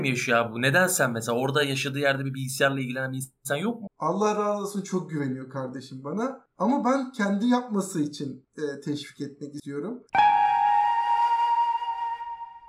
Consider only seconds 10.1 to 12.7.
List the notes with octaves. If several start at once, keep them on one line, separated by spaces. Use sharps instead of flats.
G5 G#5 A#5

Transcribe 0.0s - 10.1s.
mi yaşıyor abi bu? Neden sen mesela orada yaşadığı yerde bir bilgisayarla ilgilenen bir insan yok mu? Allah razı olsun çok güveniyor kardeşim bana. Ama ben kendi yapması için e, teşvik etmek istiyorum.